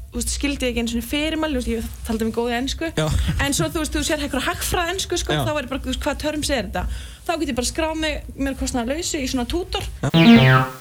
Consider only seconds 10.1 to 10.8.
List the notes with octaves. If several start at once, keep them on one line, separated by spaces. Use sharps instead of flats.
E3
A#3
C3